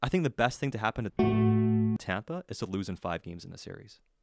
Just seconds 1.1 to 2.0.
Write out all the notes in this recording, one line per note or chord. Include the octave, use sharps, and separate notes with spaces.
A2 A3 F#4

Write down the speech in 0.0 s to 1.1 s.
I think the best thing to happen to